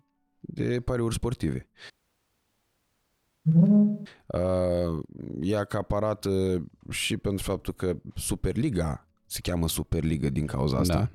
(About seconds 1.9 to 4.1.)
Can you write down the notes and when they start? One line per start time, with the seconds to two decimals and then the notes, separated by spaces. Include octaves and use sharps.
3.46 D#3
3.53 E3
3.60 G3
3.67 G#3